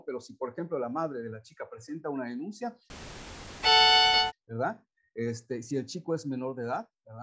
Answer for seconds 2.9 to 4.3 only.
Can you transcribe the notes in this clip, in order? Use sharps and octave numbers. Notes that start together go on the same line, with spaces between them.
A4 F#5